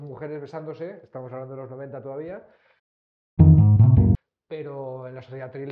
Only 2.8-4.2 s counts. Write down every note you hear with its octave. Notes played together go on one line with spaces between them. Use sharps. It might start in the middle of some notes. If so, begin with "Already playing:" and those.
F2 D#3 E3
G#2
A2 C3
C#2 F#2 A2 A#3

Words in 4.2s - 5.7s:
pero en la sociedad tril